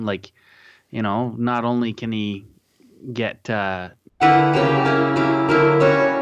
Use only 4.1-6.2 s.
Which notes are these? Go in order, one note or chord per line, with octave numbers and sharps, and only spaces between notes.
D3 A#3 E4 B4 F#5
C#3 F#3 A#3 G4
A#3 C#4 E4
F#3 A#3 E4 G4
D3 F#3 A#3 E4 A#4
G3 C#4 F#4 C#5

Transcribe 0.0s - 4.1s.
Like, you know, not only can he get uh,